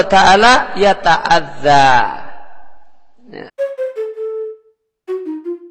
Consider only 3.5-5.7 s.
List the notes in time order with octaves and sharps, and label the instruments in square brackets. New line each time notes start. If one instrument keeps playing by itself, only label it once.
[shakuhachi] C#5
C5
A4
A4
F#4
D#4
F4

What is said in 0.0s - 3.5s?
taala ya ta'adza. Ya,